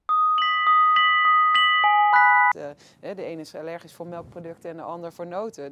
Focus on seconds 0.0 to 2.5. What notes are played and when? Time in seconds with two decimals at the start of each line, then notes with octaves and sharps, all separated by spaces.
0.09 D#6
0.38 B6 F#7
0.67 D#6
0.96 B6 F#7
1.25 D#6
1.55 B6 F#7
1.84 G#5
2.13 B5 F#6 B6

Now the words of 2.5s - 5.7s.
Ja. Uh, de ene is allergisch voor melkproducten en de ander voor noten.